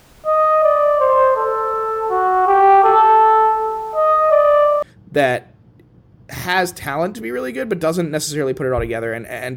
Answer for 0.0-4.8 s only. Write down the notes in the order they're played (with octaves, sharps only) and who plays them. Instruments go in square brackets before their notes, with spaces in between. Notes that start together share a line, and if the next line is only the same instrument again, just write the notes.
[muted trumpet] D#5
D5
C5
A4
F#4
G4
A4
D#5
D5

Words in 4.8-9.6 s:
that has talent to be really good, but doesn't necessarily put it all together, and and